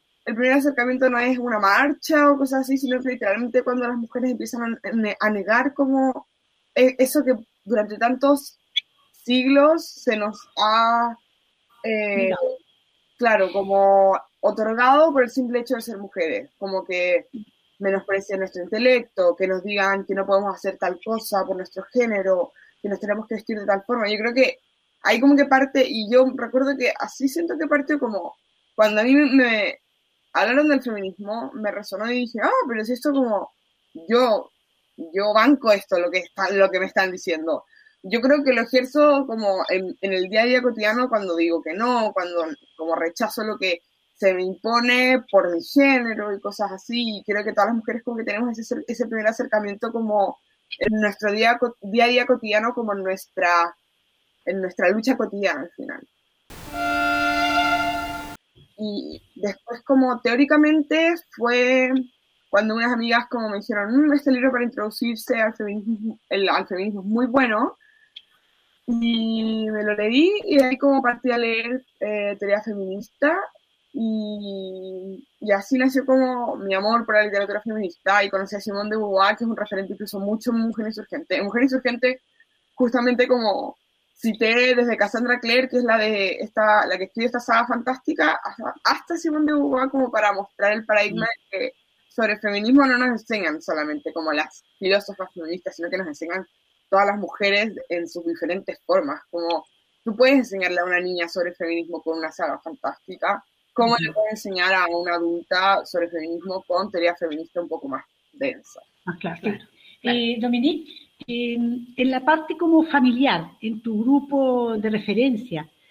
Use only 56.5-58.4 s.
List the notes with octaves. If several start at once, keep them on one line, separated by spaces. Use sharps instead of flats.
D4 F5